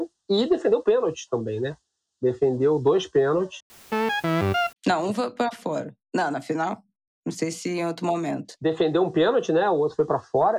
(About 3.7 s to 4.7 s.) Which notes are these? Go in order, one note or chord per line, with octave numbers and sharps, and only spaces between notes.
A3
G#5
E3
G2
F5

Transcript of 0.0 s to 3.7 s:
Nossa. E defendeu pênaltis também, né? Defendeu dois pênaltis.